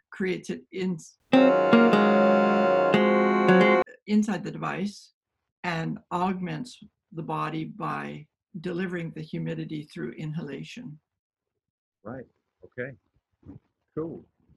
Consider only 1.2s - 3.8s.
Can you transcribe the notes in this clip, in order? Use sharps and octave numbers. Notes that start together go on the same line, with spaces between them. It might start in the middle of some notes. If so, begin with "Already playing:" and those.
G#2 D#3 F#3 C4 C#4 F4
A#3
G#3
F3 G#3 C4 F#4
F#3
G#3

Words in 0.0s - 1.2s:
creates it in,